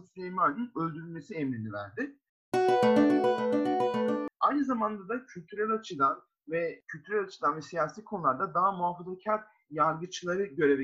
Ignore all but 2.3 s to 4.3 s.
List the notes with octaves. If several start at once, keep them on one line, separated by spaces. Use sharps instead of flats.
F#4
B4
A3
D4
F#4
B4
A3
D4
F#4
B4
A3
D4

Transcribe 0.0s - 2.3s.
Süleyman'ın öldürülmesi emrini verdi.